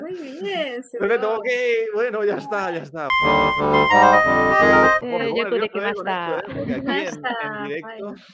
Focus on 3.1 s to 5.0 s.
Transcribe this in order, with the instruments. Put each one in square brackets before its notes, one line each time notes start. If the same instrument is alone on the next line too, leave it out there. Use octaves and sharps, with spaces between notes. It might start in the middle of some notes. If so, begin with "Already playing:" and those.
Already playing: [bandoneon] C6
D#2 D3 G3
D2 D3 G3
C6
G#2 G3 A#5
C5
D#5
F2 D3 G3
G4
F2 D#3 G#3 G#4
A#4
C5